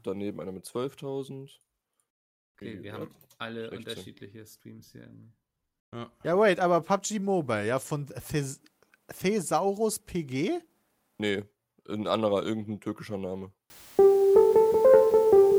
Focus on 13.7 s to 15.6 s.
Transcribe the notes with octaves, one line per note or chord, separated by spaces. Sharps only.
G4
A4
A4
A4
C5
A4
A4
G4